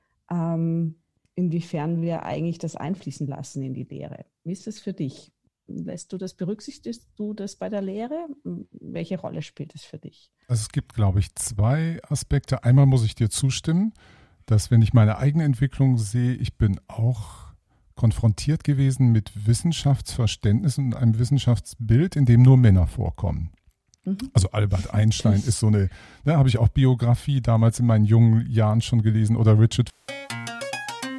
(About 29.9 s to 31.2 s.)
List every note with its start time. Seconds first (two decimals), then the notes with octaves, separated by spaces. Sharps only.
30.08 C#4
30.30 A#2
30.47 A#3
30.61 C#5
30.73 G#5
30.88 A#4
31.02 C4